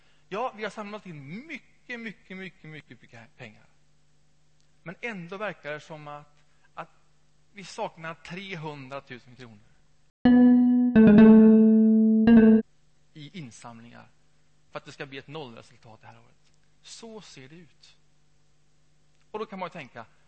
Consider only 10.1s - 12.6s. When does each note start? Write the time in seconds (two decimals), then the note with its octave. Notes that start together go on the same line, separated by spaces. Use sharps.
10.25 B3
10.96 A3
11.07 G#3
11.18 A3
12.27 A#3
12.37 A3